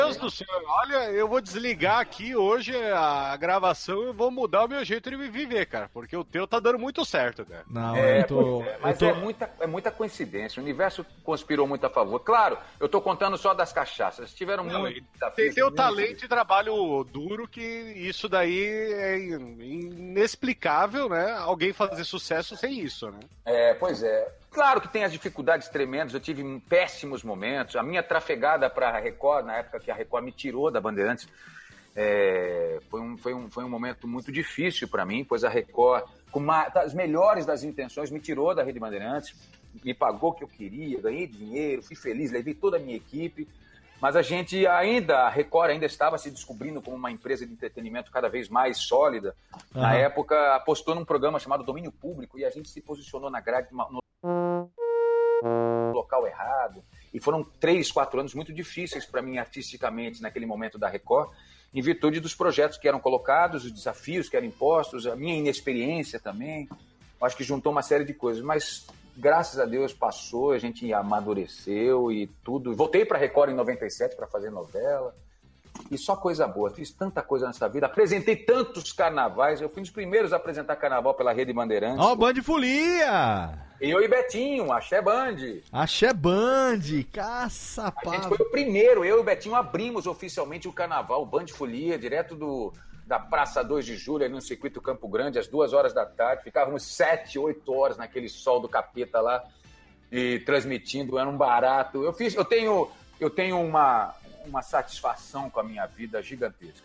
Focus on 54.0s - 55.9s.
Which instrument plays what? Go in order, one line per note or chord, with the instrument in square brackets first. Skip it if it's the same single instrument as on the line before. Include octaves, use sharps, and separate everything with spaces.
[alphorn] F3
A#4
A#2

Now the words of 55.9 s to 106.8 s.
local errado. E foram três, quatro anos muito difíceis para mim artisticamente naquele momento da Record, em virtude dos projetos que eram colocados, os desafios que eram impostos, a minha inexperiência também. Acho que juntou uma série de coisas, mas graças a Deus passou, a gente amadureceu e tudo. Voltei para a Record em 97 para fazer novela. E só coisa boa, fiz tanta coisa nessa vida, apresentei tantos carnavais, eu fui um dos primeiros a apresentar carnaval pela Rede Bandeirantes. Ó, Band Folia! Eu e Betinho, Axé Band. Axé Band, A gente foi o primeiro, eu e o Betinho abrimos oficialmente o carnaval, o Band Folia, direto do, da Praça 2 de Julho, ali no circuito Campo Grande, às duas horas da tarde. Ficávamos sete, oito horas naquele sol do capeta lá e transmitindo, era um barato. Eu fiz, eu tenho, eu tenho uma, uma satisfação com a minha vida gigantesca.